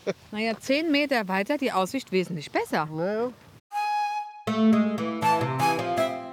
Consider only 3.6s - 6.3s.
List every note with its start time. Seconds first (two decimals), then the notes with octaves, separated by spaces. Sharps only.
3.73 G#5
4.47 A3
4.73 G#3
4.98 E3
5.22 E3 A5
5.41 C3
5.60 E3 G#5
5.79 F3
5.97 C4 E5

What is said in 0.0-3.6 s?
naja, zehn Meter weiter die Aussicht wesentlich besser. Naja,